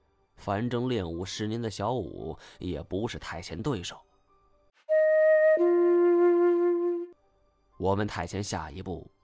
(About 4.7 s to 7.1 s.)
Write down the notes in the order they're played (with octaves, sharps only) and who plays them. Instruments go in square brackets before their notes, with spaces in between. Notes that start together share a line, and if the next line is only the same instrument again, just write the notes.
[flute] D#5
F4